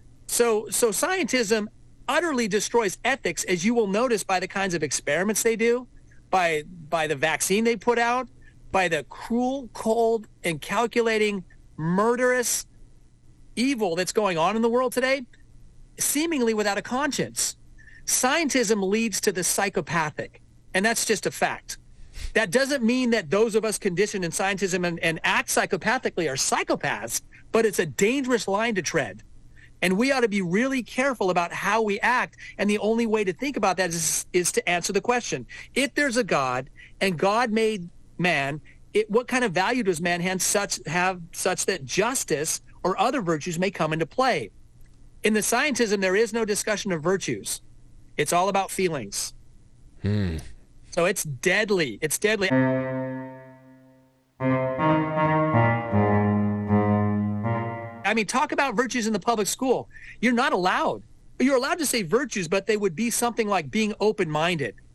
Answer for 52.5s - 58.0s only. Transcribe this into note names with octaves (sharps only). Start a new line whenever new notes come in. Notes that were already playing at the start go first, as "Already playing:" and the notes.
Already playing: C3
C3
D#3
D#3
A#2
G#2
G#2
A#2